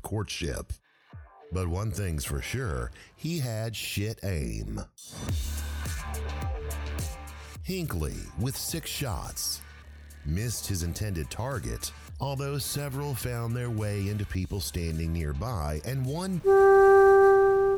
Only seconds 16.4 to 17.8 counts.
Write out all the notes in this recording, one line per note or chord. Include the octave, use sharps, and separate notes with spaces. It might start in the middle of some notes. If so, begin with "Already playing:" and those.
G4